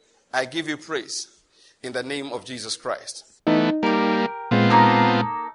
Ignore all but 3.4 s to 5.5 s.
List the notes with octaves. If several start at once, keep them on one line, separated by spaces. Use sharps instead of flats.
E3 A3 B3 D#4
G3 A#3 G4 A#4
A#2 G#3 B3 C4 F4
A#3 D#4 A4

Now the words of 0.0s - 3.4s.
I give you praise in the name of Jesus Christ.